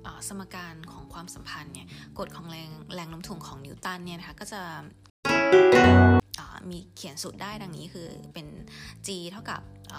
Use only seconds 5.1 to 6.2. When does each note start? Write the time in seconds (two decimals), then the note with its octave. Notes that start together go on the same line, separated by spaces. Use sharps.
5.25 C#4 E4
5.52 F#4 G4
5.72 B2 F#4 B4
5.84 F#2 F#4